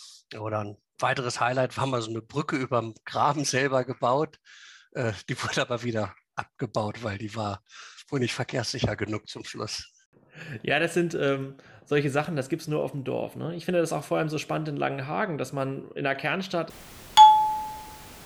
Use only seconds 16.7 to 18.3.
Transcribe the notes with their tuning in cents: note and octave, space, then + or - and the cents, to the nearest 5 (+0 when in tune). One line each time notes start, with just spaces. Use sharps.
A5 -40